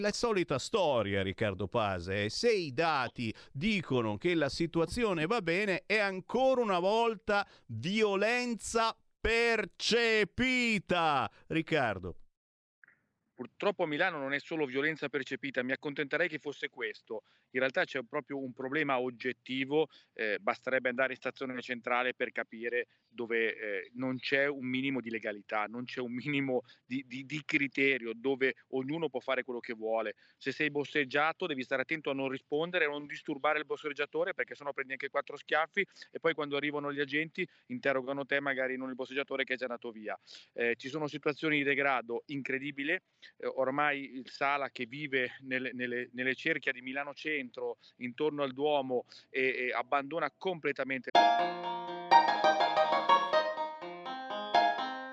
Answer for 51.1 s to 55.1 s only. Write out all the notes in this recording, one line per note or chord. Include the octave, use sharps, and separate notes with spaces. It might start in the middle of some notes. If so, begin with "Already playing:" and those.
A#3 F5 G#5
F3
A#3
F3
D#3 G5 A#5
F5 G#5
D#3
D#5 G5
D#3 F5 G#5
D#5 G5
A#3
C#5 F5
F3 A#4 C#5
D#4 C5 D#5
D#4
F3
C4
G#3
D#4 F5 G#5
C4